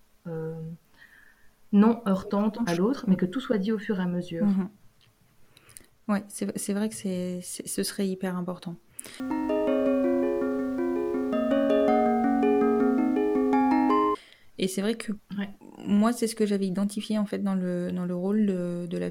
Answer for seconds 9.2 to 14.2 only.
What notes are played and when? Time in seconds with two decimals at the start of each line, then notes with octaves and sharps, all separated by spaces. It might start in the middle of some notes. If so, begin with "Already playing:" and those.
Already playing: C4
9.30 D#4 A#5
9.49 G#4 D#5
9.67 C4 C#5
9.86 C4 C#5
10.04 F4
10.23 G#4
10.41 C4
10.59 C4
10.78 F4
10.96 G#4
11.14 C4
11.32 A#3 D#5
11.51 C#4 C#5
11.70 G#4 D#5
11.88 A#3 F#5
12.06 A#3
12.24 C#4
12.43 G#4
12.61 A#3
12.80 C4
12.98 D#4
13.16 G#4
13.35 C4
13.53 C4 G#5
13.71 D#4 A#5
13.89 G#4 C6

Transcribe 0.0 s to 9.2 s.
euh, non heurtante à l'autre, mais que tout soit dit au fur et à mesure. Mhm. Ouais, c'est vrai que ce serait hyper important.